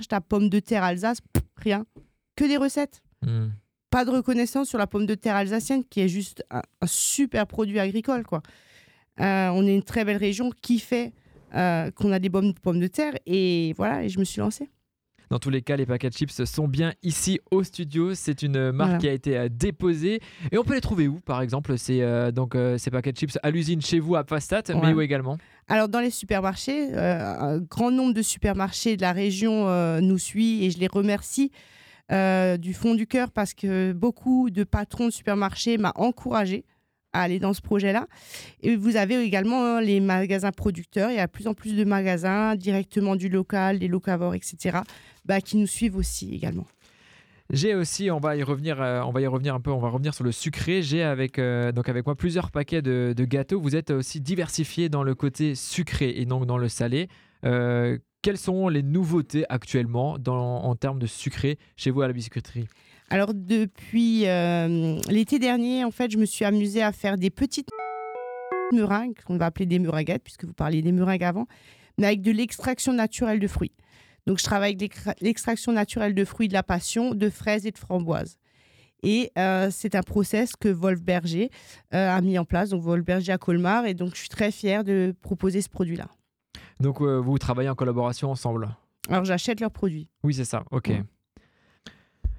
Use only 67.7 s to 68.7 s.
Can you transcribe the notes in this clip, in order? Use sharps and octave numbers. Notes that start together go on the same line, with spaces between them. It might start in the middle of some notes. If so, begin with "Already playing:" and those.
Already playing: A4
F#5
B4
F#4